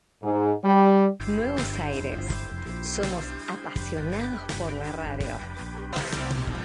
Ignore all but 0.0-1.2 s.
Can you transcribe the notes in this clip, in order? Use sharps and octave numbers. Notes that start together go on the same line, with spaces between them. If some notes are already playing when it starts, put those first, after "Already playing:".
G#2
G3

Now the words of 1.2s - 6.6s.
Nuevos Aires. Somos apasionados por la radio.